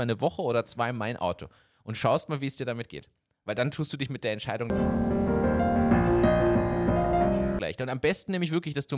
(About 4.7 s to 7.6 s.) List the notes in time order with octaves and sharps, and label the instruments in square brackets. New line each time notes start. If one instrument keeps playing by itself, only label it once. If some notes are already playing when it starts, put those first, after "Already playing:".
Already playing: [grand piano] F1 G3 C5
D#2
D#2
G3
D#2 A#4
D#2 C5
D#2 F5
D#2
A#1
F3
A#1 D#5
F3
A#1
F3
A#1 D#5
F5
F3 D#5
F5
C2 D#5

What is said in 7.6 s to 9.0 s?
leichter. Und am besten nämlich wirklich, dass du